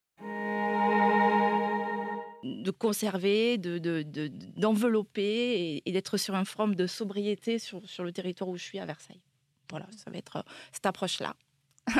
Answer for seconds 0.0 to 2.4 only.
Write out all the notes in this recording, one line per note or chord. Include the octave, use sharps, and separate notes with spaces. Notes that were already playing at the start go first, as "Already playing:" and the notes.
G#3 A#4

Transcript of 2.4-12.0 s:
conserver, d'envelopper de, et, d'être sur une forme de sobriété sur, sur le territoire où je suis à Versailles. Voilà, ça va être cette approche-là.